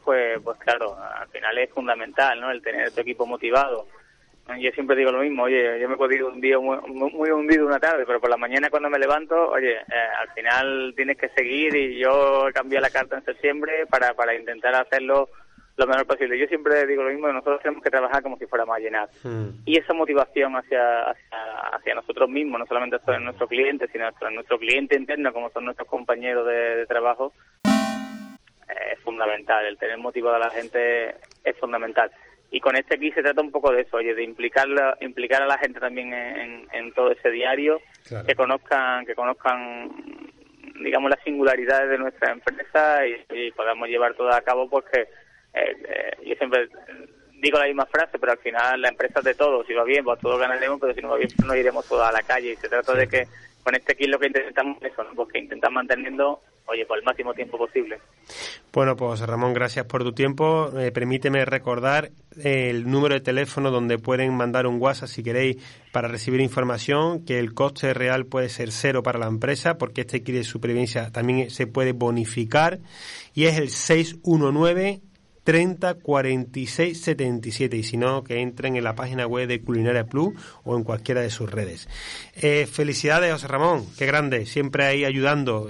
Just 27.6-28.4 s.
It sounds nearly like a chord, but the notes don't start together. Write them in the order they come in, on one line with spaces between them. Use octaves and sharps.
G#3 C4 A3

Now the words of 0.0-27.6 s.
pues, pues claro, al final es fundamental, ¿no? El tener tu equipo motivado. Yo siempre digo lo mismo, oye, yo me he podido un día muy, muy, hundido una tarde, pero por la mañana cuando me levanto, oye, eh, al final tienes que seguir y yo cambié la carta en septiembre para, para intentar hacerlo lo mejor posible. Yo siempre digo lo mismo, nosotros tenemos que trabajar como si fuéramos a llenar. Hmm. Y esa motivación hacia, hacia, nosotros mismos, no solamente hacia nuestro cliente, sino hacia nuestro cliente interno, como son nuestros compañeros de, trabajo,